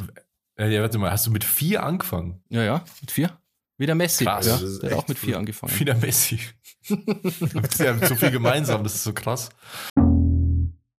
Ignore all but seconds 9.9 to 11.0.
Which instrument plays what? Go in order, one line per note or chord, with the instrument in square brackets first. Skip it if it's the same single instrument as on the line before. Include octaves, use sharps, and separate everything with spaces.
[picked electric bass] E1 A#3 C#4